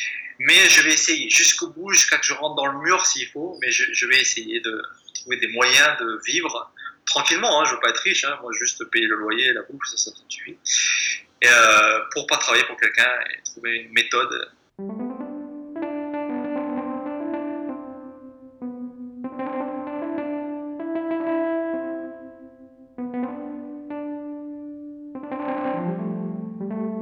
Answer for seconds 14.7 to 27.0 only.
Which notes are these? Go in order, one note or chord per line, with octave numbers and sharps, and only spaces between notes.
G3
A3
B3
C4
D4
E4
D4
D4
B3
D4
C4
B3
C4
D4
E4
D4
C4
B3
C4
D4
C4
D4
C4
D4
C4
D4
E4
D4
E4
E4
E4
D4
E4
C4
B3
B3
C4
D4
D4
C4
D4
C4
D4
C4
D4
C4
E3
F3
G3
A3
G3
A3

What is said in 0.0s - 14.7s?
Mais je vais essayer jusqu'au bout, jusqu'à que je rentre dans le mur s'il faut. Mais je, je vais essayer de trouver des moyens de vivre tranquillement. Hein, je veux pas être riche. Hein, moi, juste payer le loyer, la bouffe, ça, ça suffit. Et, euh, pour pas travailler pour quelqu'un et trouver une méthode